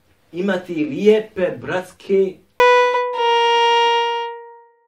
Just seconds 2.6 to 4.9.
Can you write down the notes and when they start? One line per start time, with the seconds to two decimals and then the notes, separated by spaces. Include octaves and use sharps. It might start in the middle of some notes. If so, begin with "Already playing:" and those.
Already playing: B4
3.17 A#4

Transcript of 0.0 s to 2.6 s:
imati lijepe, bratske,